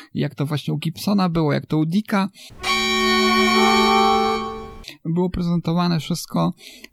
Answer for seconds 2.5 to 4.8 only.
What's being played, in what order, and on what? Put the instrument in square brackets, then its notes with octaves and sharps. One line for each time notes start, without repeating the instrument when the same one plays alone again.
[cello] A3 F#4 [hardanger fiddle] G5 C#6
[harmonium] G4 A4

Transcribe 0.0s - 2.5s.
jak to właśnie u Gibsona było, jak to u Dicka